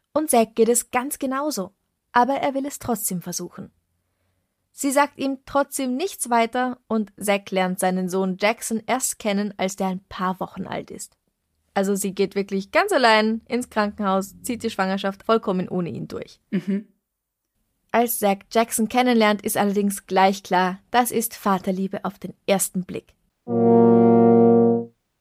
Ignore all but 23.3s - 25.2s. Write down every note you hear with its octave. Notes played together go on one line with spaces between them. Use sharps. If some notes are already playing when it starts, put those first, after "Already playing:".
A#2 F#3 A#3